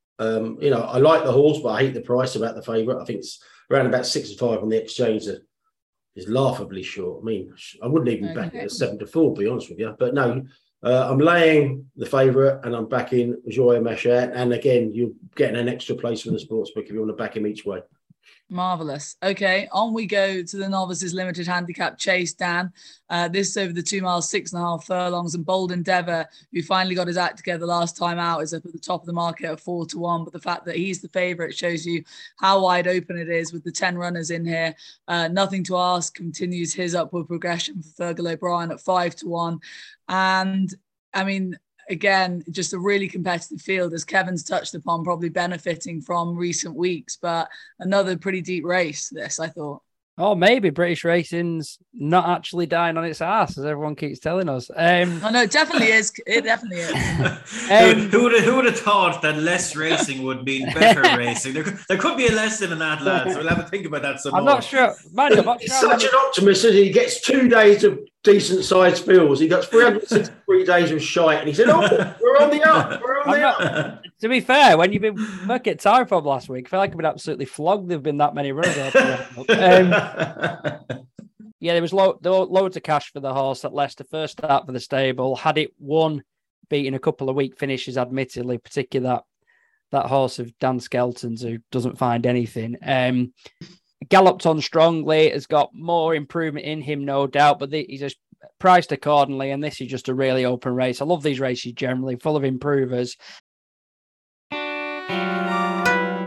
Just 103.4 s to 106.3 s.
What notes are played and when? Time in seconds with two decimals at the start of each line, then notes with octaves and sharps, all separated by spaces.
104.52 D4 F#4
105.09 F#3 G3 F4
105.47 A#5 D6
105.85 E4 B4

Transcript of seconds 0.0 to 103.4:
Um, you know, I like the horse, but I hate the price about the favourite. I think it's around about six to five on the exchange that is laughably short. I mean, I wouldn't even okay. back it at seven to four, to be honest with you. But no, uh, I'm laying the favourite and I'm backing Joyeux Machin. And again, you're getting an extra place from the sportsbook if you want to back him each way. Marvelous. Okay, on we go to the novices limited handicap chase. Dan, uh, this is over the two miles, six and a half furlongs, and Bold Endeavor, who finally got his act together last time out, is up at the top of the market at four to one. But the fact that he's the favourite shows you how wide open it is with the ten runners in here. Uh, nothing to ask continues his upward progression for Fergal O'Brien at five to one, and I mean again, just a really competitive field, as Kevin's touched upon, probably benefiting from recent weeks. But another pretty deep race, this, I thought. Oh, maybe British racing's not actually dying on its ass, as everyone keeps telling us. Um, oh, no, it definitely is. It definitely is. um, who, would have, who would have thought that less racing would mean better racing? There could, there could be a lesson in that, lads. We'll have to think about that some I'm more. not sure. Man, I'm not He's sure such an optimist that he gets two days of decent sized fields. He got 363 days of shite, and he said, "Oh, we're on the up. We're on the not, up." To be fair, when you've been back at time from last week, I feel like I've been absolutely flogged. There've been that many runners. um, yeah, there was lo- there loads of cash for the horse at Leicester. First start for the stable. Had it won, beating a couple of weak finishes, admittedly, particularly that that horse of Dan Skelton's who doesn't find anything. Um, galloped on strongly, has got more improvement in him, no doubt, but the, he's just priced accordingly. And this is just a really open race. I love these races generally, full of improvers.